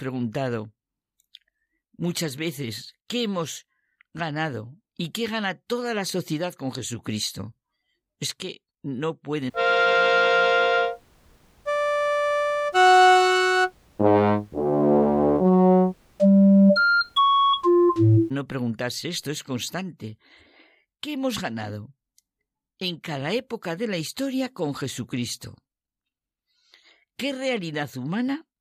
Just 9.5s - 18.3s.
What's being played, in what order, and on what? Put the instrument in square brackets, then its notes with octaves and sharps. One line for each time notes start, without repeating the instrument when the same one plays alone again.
[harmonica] A#4 C5 F5
[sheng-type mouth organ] D5
F#4 F#5 E6 F#6
[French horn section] G#2
D2
F#3
[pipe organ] G3
F6
C#6
F4
A2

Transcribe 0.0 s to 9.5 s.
preguntado muchas veces qué hemos ganado y qué gana toda la sociedad con Jesucristo. Es que no puede